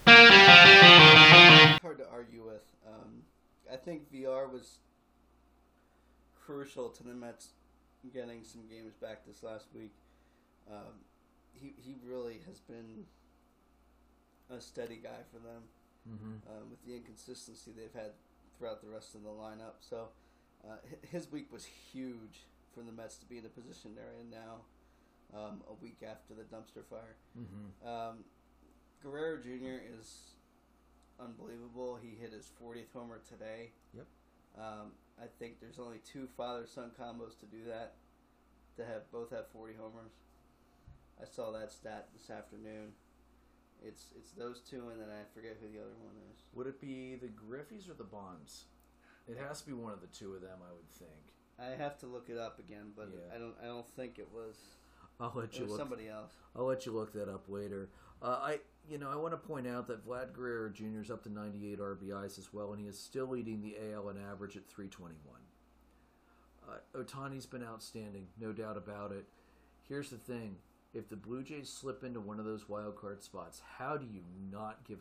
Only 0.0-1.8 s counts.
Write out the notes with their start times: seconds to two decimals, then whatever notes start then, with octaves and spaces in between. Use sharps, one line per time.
0.08 A#3
0.31 G3
0.48 F3
0.65 G3
0.82 F3
0.99 D#3
1.16 D#3
1.33 F3
1.50 D#3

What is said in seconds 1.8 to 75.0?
hard to argue with. Um, I think Villar was crucial to the Mets getting some games back this last week. Um, he he really has been a steady guy for them hmm um, with the inconsistency they've had throughout the rest of the lineup. So uh, his week was huge for the Mets to be in the position they're in now, um, a week after the dumpster fire. hmm Um, Guerrero Jr. is unbelievable. He hit his 40th homer today. Yep. Um, I think there's only two father-son combos to do that, to have both have 40 homers. I saw that stat this afternoon. It's it's those two, and then I forget who the other one is. Would it be the Griffeys or the Bonds? It has to be one of the two of them, I would think. I have to look it up again, but Yeah. I don't. I don't think it was. I'll let you look. somebody else. I'll let you look that up later. Uh, I, you know, I want to point out that Vlad Guerrero Jr. is up to 98 RBIs as well, and he is still leading the AL in average at 321. Uh, Ohtani's been outstanding, no doubt about it. Here's the thing: if the Blue Jays slip into one of those wild card spots, how do you not give